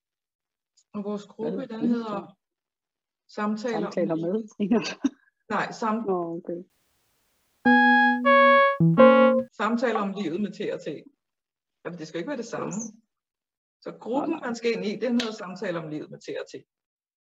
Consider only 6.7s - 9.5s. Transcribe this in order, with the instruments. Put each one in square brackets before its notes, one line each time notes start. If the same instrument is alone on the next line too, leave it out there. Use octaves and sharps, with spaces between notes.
[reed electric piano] B3 [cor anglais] G#5
[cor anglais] C#5
[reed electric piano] E3
[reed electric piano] A#3 C5 [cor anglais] C#4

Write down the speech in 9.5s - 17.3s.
samtaler om livet med T og T. Ja, men det skal ikke være det samme. Så gruppen, man skal ind i, den hedder Samtaler om livet med T og T.